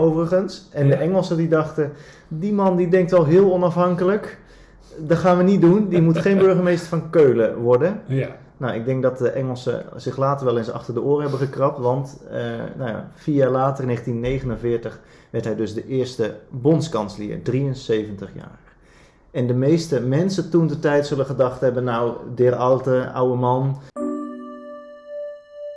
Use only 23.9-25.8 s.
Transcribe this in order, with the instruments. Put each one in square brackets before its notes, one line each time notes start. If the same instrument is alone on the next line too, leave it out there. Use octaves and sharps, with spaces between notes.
[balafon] B3 D4 F#4 [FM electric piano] D5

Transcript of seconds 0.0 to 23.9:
overigens. En de Engelsen die dachten, die man die denkt wel heel onafhankelijk dat gaan we niet doen. Die moet geen burgemeester van Keulen worden. Ja. Nou, ik denk dat de Engelsen zich later wel eens achter de oren hebben gekrapt. Want uh, nou ja, vier jaar later, in 1949, werd hij dus de eerste bondskanselier. 73 jaar. En de meeste mensen toen de tijd zullen gedacht hebben: Nou, der Alte, oude man,